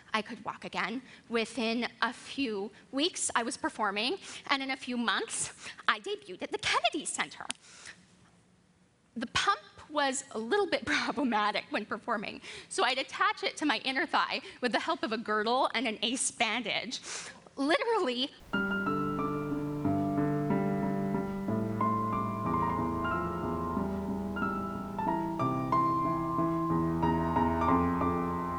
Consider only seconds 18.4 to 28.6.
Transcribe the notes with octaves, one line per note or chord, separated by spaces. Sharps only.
G3 F6
F6
D3 E6
D3 D6
D3
G2
D3
G3
G3
G3
A2
A2 C6
G3 D6
E2 D6
C6
A#5
C6
E2
F6
F3 E6
E2
G3
G3
F6
G3 E6
G3
A5
E3 A#5
C3 D6
E3 C6
E3
E3
E2
E2 A#5
E2 A#5
D6
F2 C6
F2 D6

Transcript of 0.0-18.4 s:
I could walk again. Within a few weeks, I was performing. And in a few months, I debuted at the Kennedy Center. Was a little bit problematic when performing, so I'd attach it to my inner thigh with the help of a girdle and an ace bandage. Literally